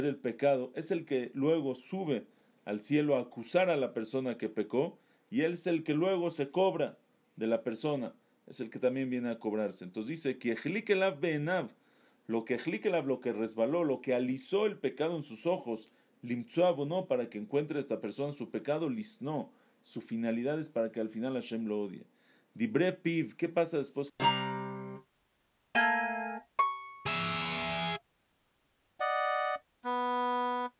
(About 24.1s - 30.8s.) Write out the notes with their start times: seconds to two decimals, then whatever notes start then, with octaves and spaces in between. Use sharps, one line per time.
24.20 C3 G3 A#5
25.75 A3 A#3 G#5
26.59 C#6
27.06 G#4 E5
29.00 D5 D#5 F#5
29.84 B3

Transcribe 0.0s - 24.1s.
el pecado es el que luego sube al cielo a acusar a la persona que pecó y él es el que luego se cobra de la persona, es el que también viene a cobrarse. Entonces dice que Benav lo que lo que resbaló, lo que alisó el pecado en sus ojos, limtzuab no, para que encuentre esta persona su pecado, lisno, su finalidad es para que al final Hashem lo odie. Dibre piv, ¿qué pasa después